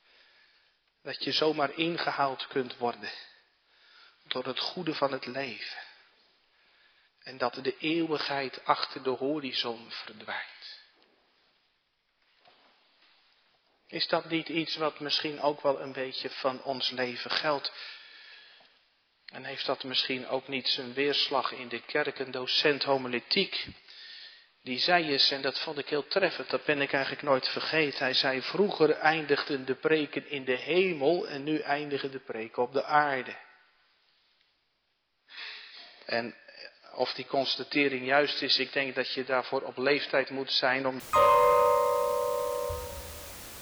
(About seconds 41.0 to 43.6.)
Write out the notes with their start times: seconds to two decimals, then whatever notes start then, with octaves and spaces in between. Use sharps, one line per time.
41.13 B4 C#5 D5 A#5 C6 D#6